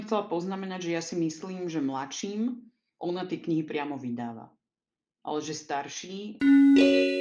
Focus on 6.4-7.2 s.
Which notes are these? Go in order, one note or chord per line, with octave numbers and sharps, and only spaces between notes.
C#4
F#4 A#4 C#5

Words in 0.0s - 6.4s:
chcela poznamenať, že ja si myslím, že mladším ona tie knihy priamo vydáva. Ale že starší